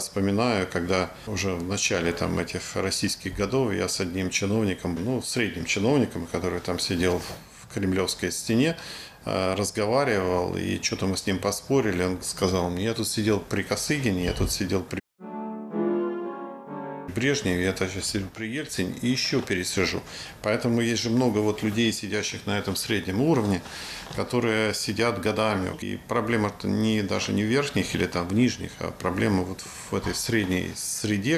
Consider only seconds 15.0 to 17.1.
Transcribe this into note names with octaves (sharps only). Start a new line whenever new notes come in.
F#3 A3 D4
E3 G#3 B3 D4 F4
G3 A#3 C#4
D3 G3 A#3 C#4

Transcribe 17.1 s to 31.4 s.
Брежневе, я сейчас сижу при Ельцине и еще пересижу. Поэтому есть же много вот людей, сидящих на этом среднем уровне, которые сидят годами. И проблема-то не даже не в верхних или там в нижних, а проблема вот в этой средней среде,